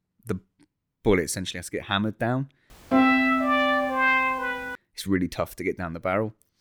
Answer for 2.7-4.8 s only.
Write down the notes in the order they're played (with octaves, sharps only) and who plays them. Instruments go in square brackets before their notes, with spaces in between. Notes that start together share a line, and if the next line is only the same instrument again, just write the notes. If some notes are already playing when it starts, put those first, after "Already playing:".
[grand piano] C4 [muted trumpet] E5
[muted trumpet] D5
C5
B4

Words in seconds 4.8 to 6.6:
It's really tough to get down the barrel.